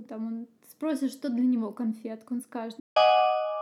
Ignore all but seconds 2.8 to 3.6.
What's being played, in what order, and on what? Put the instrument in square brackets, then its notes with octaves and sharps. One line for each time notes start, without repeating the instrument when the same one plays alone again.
[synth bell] D#5 F#5 G#5 D6 D#6